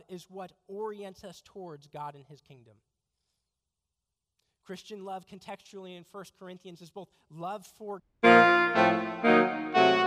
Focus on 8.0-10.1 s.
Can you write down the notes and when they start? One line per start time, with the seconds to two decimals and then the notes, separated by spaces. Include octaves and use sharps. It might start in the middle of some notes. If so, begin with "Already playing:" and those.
8.22 A#2 F3 A#3 D#4 F4
8.73 A2 F3 A3 C4
9.23 D#3 F#3 A#3 D#4
9.73 C3 F#3 A3 F#4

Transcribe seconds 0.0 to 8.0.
is what orients us towards God and his kingdom. Christian love, contextually in 1 Corinthians, is both love for